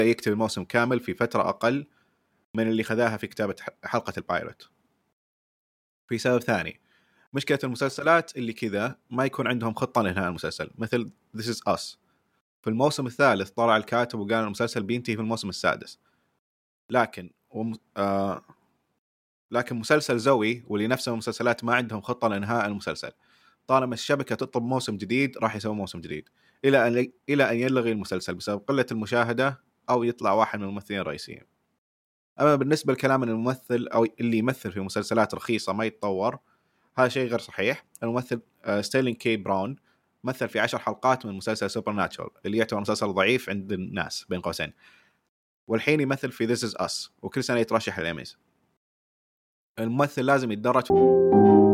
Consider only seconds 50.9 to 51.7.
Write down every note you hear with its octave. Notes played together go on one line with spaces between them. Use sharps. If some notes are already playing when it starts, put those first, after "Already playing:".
Already playing: F2 G4 G5
C4
F3
G#2 G4 G5
D#4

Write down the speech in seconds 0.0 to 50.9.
يكتب الموسم كامل في فترة أقل من اللي خذاها في كتابة حلقة البايلوت. في سبب ثاني مشكلة المسلسلات اللي كذا ما يكون عندهم خطة لإنهاء المسلسل. مثل This is Us. في الموسم الثالث طلع الكاتب وقال المسلسل بينتهي في الموسم السادس. لكن وم... آه لكن مسلسل زوي واللي نفس المسلسلات ما عندهم خطة لإنهاء المسلسل. طالما الشبكة تطلب موسم جديد راح يسوي موسم جديد. إلى أن إلى أن يلغي المسلسل بسبب قلة المشاهدة أو يطلع واحد من الممثلين الرئيسيين. أما بالنسبة لكلام الممثل أو اللي يمثل في مسلسلات رخيصة ما يتطور هذا شيء غير صحيح. الممثل آه، ستيرلين كي براون مثل في عشر حلقات من مسلسل Supernatural اللي يعتبر مسلسل ضعيف عند الناس بين قوسين. والحين يمثل في This Is Us وكل سنة يترشح للإيميز. الممثل لازم يتدرج في